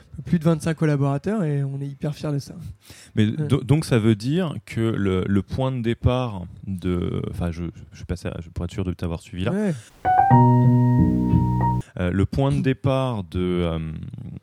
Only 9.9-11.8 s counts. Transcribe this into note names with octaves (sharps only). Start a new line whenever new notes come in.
F#5
G5
B2 A#5
B2
B1
B1
A#5